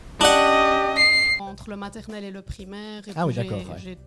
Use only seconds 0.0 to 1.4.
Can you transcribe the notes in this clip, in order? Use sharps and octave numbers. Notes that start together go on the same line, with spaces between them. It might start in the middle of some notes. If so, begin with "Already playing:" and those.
C#4 D4 G4 D#5 F#5
C7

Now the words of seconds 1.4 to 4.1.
entre le maternel et le primaire. Et ah oui, d'accord. J'ai